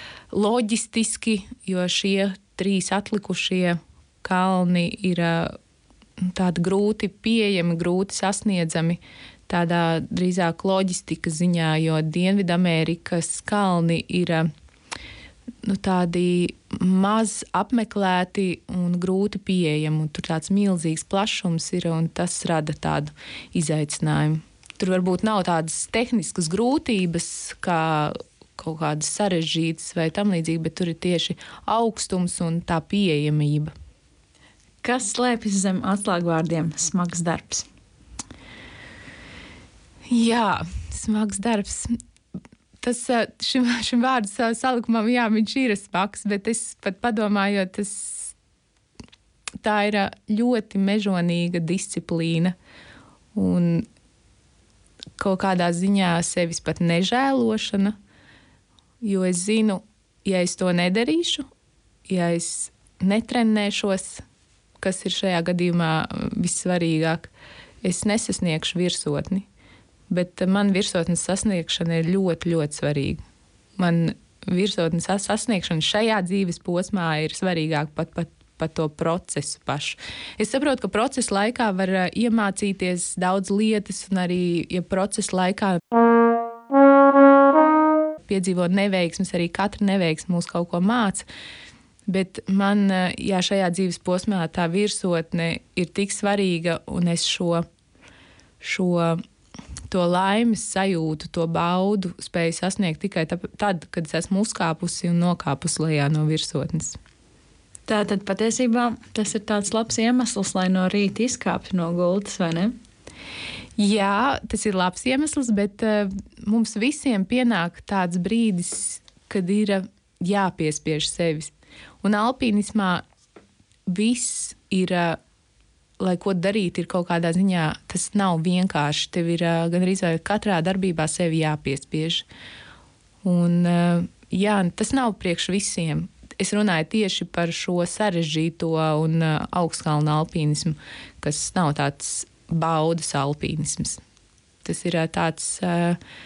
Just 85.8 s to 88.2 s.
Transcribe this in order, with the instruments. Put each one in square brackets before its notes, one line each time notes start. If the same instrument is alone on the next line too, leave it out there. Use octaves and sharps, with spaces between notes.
[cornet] A#3
C#4
C#4
D#4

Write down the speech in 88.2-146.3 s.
piedzīvo neveiksmes, arī katra neveiksme mūs kaut ko māca. Bet man, uh, jā, šajā dzīves posmā tā virsotne ir tik svarīga, un es šo, šo to laimes sajūtu, to baudu spēju sasniegt tikai tad, kad es esmu uzkāpusi un nokāpusi lejā no virsotnes. Tā tad patiesībā tas ir tāds labs iemesls, lai no rīta izkāptu no gultas, vai ne? Jā, tas ir labs iemesls, bet uh, mums visiem pienāk tāds brīdis, kad ir uh, jāpiespiež sevis. Un alpīnismā viss ir, uh, lai ko darīt, ir kaut kādā ziņā, tas nav vienkārši. Tev ir uh, gan arī katrā darbībā sevi jāpiespiež. Un, uh, jā, tas nav priekš visiem es runāju tieši par šo sarežģīto un uh, augstkalnu alpīnismu, kas nav tāds baudas alpīnisms. Tas ir uh, tāds uh,